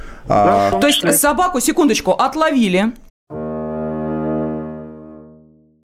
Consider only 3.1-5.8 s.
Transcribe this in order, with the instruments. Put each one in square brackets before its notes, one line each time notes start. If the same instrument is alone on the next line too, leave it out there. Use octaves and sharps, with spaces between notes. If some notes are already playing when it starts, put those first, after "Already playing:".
[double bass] D#2 D#3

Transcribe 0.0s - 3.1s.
А... Да, То есть собаку, секундочку, отловили,